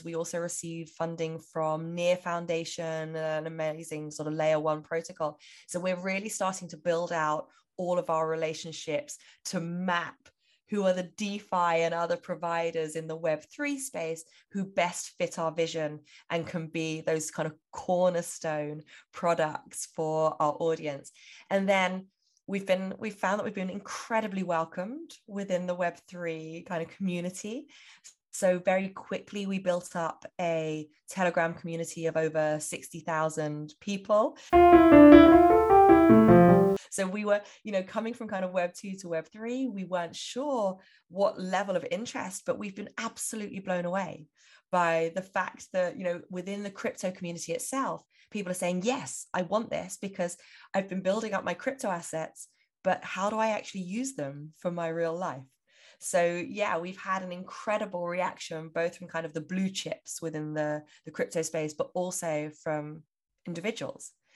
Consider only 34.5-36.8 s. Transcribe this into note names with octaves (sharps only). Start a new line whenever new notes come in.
F4
E4
D4
E4
E4
F4
A4
G4
E4
A3
F3
G3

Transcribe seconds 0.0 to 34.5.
We also receive funding from Near Foundation, an amazing sort of layer one protocol. So we're really starting to build out all of our relationships to map who are the DeFi and other providers in the Web3 space who best fit our vision and can be those kind of cornerstone products for our audience. And then we've been we've found that we've been incredibly welcomed within the web3 kind of community. So very quickly we built up a telegram community of over 60,000 people.